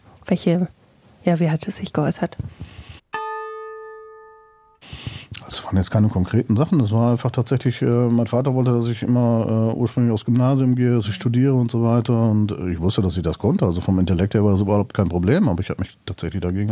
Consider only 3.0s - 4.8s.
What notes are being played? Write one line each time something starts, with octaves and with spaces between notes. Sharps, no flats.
A4 A5 D#6